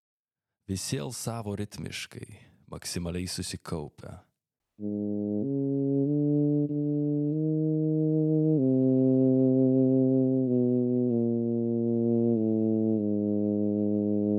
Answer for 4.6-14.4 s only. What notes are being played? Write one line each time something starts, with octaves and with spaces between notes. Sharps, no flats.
G#2
C#3
D3
D3
D#3
C3
B2
A#2
A2
G#2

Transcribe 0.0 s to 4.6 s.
Visi savo ritmiškai, maksimaliai susikaupę,